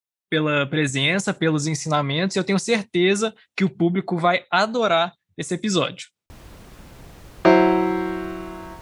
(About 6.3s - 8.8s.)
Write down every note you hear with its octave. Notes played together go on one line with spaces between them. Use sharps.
F#3 E4 C5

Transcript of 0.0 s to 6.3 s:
pela presença, pelos ensinamentos, e eu tenho certeza que o público vai adorar esse episódio.